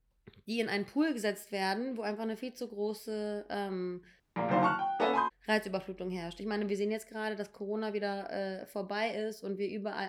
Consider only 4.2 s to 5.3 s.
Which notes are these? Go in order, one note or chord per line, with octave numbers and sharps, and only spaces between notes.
A#1 A#3
F#1 F#2 D3 D#3 C5 F5
A5 C#6 F6 F#6
G5
A#3 B3 C#4 A4 E5 G#5
G#5 A5 B5 C6 D#6 G6